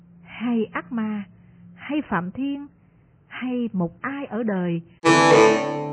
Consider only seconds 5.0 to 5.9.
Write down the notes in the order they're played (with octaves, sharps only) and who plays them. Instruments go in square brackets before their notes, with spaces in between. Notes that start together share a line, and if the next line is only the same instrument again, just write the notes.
[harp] D3 A3 C4 [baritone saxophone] E3
[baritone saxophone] A2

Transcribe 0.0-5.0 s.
hay ác ma, hay phạm thiên, hay một ai ở đời